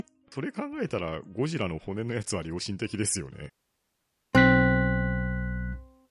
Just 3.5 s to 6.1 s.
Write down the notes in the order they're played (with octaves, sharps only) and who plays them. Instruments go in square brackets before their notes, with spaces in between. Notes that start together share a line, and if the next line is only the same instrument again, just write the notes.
[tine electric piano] B1 F#6 B6 [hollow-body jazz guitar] C4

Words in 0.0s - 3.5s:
い それ考えたら、ゴジラの骨のやつは良心的ですよね。